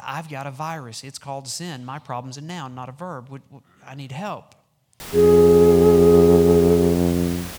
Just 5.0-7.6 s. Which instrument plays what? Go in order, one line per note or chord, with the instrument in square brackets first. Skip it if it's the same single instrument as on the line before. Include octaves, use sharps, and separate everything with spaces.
[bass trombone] F2 [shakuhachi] G#4